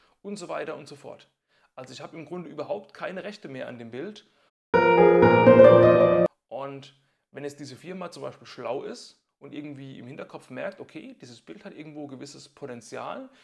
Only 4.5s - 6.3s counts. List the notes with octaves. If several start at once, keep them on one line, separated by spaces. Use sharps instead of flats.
F3 A#4
F3 G#4
A#2 A#4
A#2 C5
C5
D5
F3
D#5
F3
D5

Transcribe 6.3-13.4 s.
Und wenn jetzt diese Firma zum Beispiel schlau ist und irgendwie im Hinterkopf merkt, okay, dieses Bild hat irgendwo gewisses Potenzial,